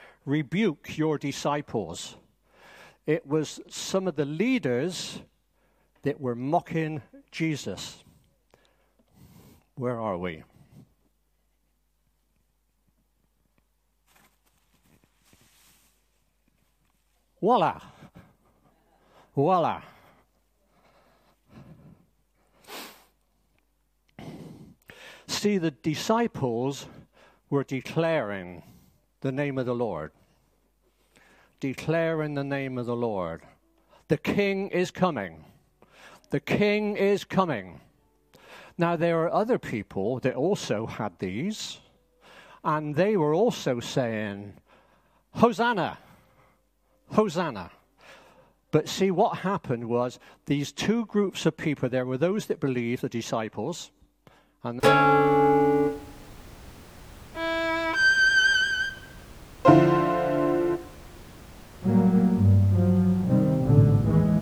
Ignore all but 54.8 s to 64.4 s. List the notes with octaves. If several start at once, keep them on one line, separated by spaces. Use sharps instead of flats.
D3 C#4 C#5
E4
G6
D3 F3 E4 F4 C5
A2 F#3 G3 A#3
G2
F3 F#3
C3 D#3 G3 C4
A1 G#2 B2 D3
D#2 E3 G#3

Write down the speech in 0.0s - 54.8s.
rebuke your disciples. It was some of the leaders that were mocking Jesus. Where are we? Voila! Voila! See, the disciples were declaring the name of the Lord. Declaring the name of the Lord. The king is coming. The king is coming. Now, there are other people that also had these, and they were also saying, Hosanna! Hosanna! But see, what happened was these two groups of people there were those that believed, the disciples, and